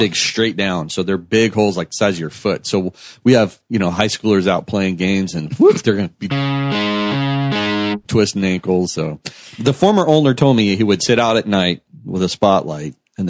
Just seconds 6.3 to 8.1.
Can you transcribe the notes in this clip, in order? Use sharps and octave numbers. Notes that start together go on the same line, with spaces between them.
C#3
G#3 D#4
C#3
G#3 D#4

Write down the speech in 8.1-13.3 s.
twisting ankles. So the former owner told me he would sit out at night with a spotlight and